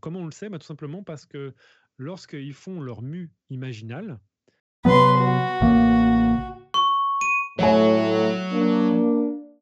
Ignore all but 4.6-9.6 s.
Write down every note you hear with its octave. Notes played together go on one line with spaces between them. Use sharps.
C3 F#3 B3 B4 C6
F#4
A1 C#3 A#3
C#6
D#7
A2 F#3 A3 F#4 C#5 G#5
A#3 D4